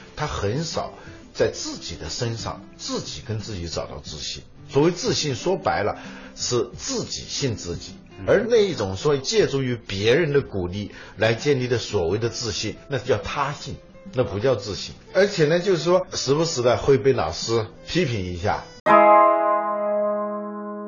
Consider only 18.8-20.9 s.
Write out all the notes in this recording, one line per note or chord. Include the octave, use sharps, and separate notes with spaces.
G#3 E4 G#4 D#5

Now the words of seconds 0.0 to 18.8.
他很少在自己的身上自己跟自己找到自信。所谓自信，说白了是自己信自己，而那一种说借助于别人的鼓励来建立的所谓的自信，那叫他信，那不叫自信。而且呢，就是说时不时的会被老师批评一下。